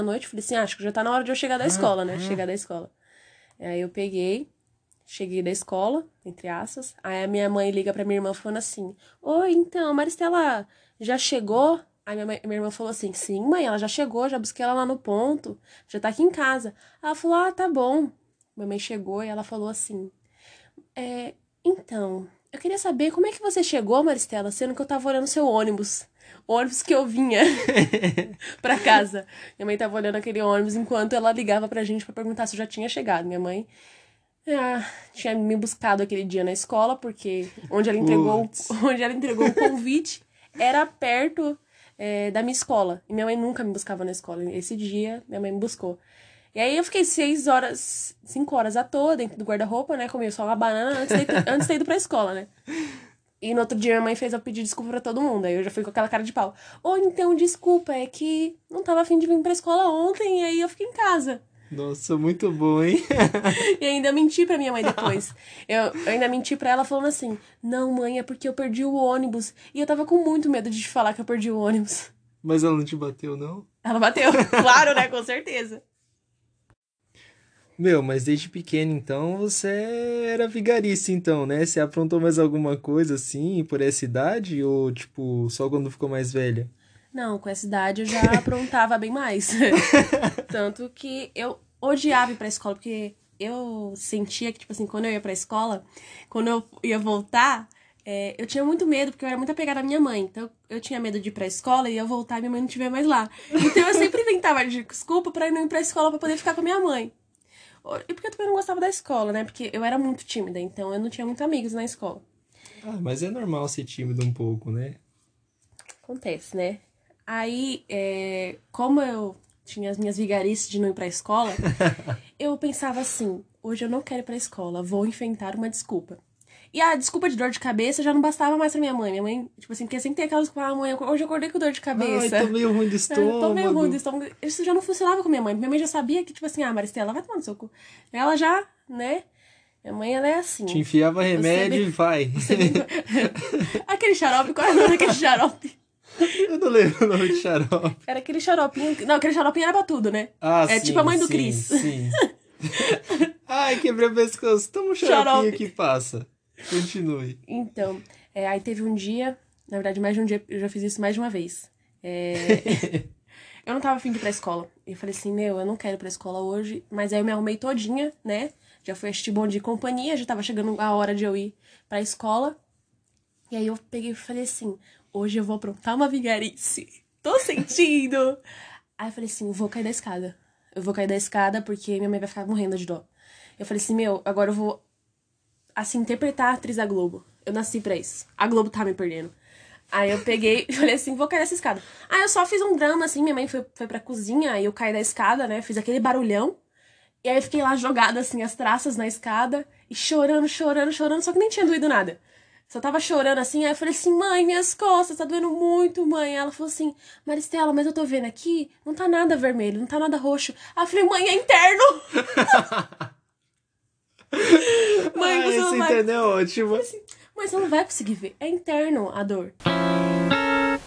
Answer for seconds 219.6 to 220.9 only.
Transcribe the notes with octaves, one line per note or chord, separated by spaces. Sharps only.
F3 C#4 E4
C#4 A4 A#4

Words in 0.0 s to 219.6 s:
noite. Falei assim, ah, acho que já tá na hora de eu chegar da escola, né? Chegar da escola. Aí eu peguei, cheguei da escola, entre aspas. Aí a minha mãe liga pra minha irmã falando assim: Oi, então, Maristela já chegou? Aí minha, mãe- minha irmã falou assim: Sim, mãe, ela já chegou, já busquei ela lá no ponto, já tá aqui em casa. Ela falou: Ah, tá bom. Minha mãe chegou e ela falou assim: É, então, eu queria saber como é que você chegou, Maristela, sendo que eu tava olhando seu ônibus. O ônibus que eu vinha pra casa. Minha mãe tava olhando aquele ônibus enquanto ela ligava pra gente pra perguntar se eu já tinha chegado. Minha mãe ah, tinha me buscado aquele dia na escola, porque onde ela entregou, Putz. onde ela entregou o convite era perto é, da minha escola. E minha mãe nunca me buscava na escola. Esse dia, minha mãe me buscou. E aí eu fiquei seis horas, cinco horas à toa dentro do guarda-roupa, né? Comi só uma banana antes de, antes de ir pra escola, né? E no outro dia minha mãe fez eu pedir desculpa pra todo mundo. Aí eu já fui com aquela cara de pau. Ou então, desculpa, é que não tava afim de vir pra escola ontem, e aí eu fiquei em casa. Nossa, muito bom, hein? E ainda menti pra minha mãe depois. Eu, eu ainda menti pra ela falando assim: Não, mãe, é porque eu perdi o ônibus. E eu tava com muito medo de te falar que eu perdi o ônibus. Mas ela não te bateu, não? Ela bateu. Claro, né? Com certeza. Meu, mas desde pequeno, então, você era vigarice, então, né? Você aprontou mais alguma coisa assim por essa idade? Ou, tipo, só quando ficou mais velha? Não, com essa idade eu já aprontava bem mais. Tanto que eu odiava ir pra escola, porque eu sentia que, tipo assim, quando eu ia pra escola, quando eu ia voltar, é, eu tinha muito medo, porque eu era muito apegada à minha mãe. Então eu tinha medo de ir pra escola e eu voltar e minha mãe não estiver mais lá. Então eu sempre inventava de desculpa pra não ir pra escola pra poder ficar com a minha mãe. E porque eu também não gostava da escola, né? Porque eu era muito tímida, então eu não tinha muitos amigos na escola. Ah, mas é normal ser tímido um pouco, né? Acontece, né? Aí, é, como eu tinha as minhas vigarices de não ir pra escola, eu pensava assim: hoje eu não quero ir pra escola, vou inventar uma desculpa. E a desculpa de dor de cabeça já não bastava mais pra minha mãe. Minha mãe, tipo assim, porque sempre tem aquelas que ah, mãe, hoje eu acordei com dor de Ai, cabeça. tô meio ruim do É, estômago. tô meio ruim do estômago. Isso já não funcionava com minha mãe. Minha mãe já sabia que, tipo assim, ah, Maristela, vai tomar no seu cu. Ela já, né? Minha mãe, ela é assim. Te enfiava remédio e vai. Aquele xarope, qual é o nome daquele xarope? Eu não lembro o nome de xarope. Era aquele xaropinho. Não, aquele xaropinho era pra tudo, né? Ah, É sim, tipo a mãe do sim, Cris. Sim. Ai, quebrei o pescoço. Toma um xaropinho Xarope. que passa. Continue. Então, é, aí teve um dia, na verdade, mais de um dia, eu já fiz isso mais de uma vez. É, eu não tava afim de ir pra escola. Eu falei assim, meu, eu não quero ir pra escola hoje. Mas aí eu me arrumei todinha, né? Já fui assistir Bom de Companhia, já tava chegando a hora de eu ir pra escola. E aí eu peguei e falei assim, hoje eu vou aprontar uma vigarice. Tô sentindo! aí eu falei assim, vou cair da escada. Eu vou cair da escada porque minha mãe vai ficar morrendo de dó. Eu falei assim, meu, agora eu vou assim, interpretar a atriz da Globo. Eu nasci pra isso. A Globo tá me perdendo. Aí eu peguei e falei assim, vou cair dessa escada. Aí eu só fiz um drama, assim, minha mãe foi, foi pra cozinha, aí eu caí da escada, né? Fiz aquele barulhão. E aí eu fiquei lá jogada, assim, as traças na escada, e chorando, chorando, chorando, só que nem tinha doído nada. Só tava chorando assim, aí eu falei assim, mãe, minhas costas, tá doendo muito, mãe. Ela falou assim, Maristela, mas eu tô vendo aqui, não tá nada vermelho, não tá nada roxo. Aí eu falei, mãe, é interno! mãe, você ah, não vai... é ótimo. Assim, mãe, você não vai conseguir ver, é interno a dor.